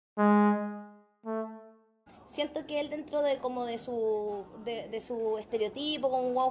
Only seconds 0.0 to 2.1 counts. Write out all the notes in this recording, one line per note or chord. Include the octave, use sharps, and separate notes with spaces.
G#3
A3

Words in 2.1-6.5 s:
siento que él dentro de como de su, de, de su estereotipo, como un guau